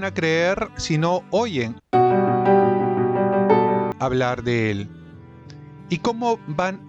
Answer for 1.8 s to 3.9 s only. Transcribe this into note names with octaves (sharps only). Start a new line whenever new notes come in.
B2 F#4
G3
B2
G3 G4
B2
B2
B2
G3
G3
B2 A4
G3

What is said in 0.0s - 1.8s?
a creer si no oyen